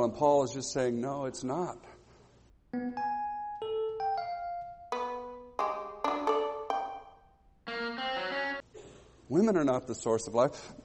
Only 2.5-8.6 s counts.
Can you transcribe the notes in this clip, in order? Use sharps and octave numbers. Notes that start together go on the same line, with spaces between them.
B3
G#5
A4
G5
F5
B3
G#3 G4
F#3 D4
A4 D5
G5
A#3
C4
F#3
C#4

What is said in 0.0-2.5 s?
And Paul is just saying, no, it's not.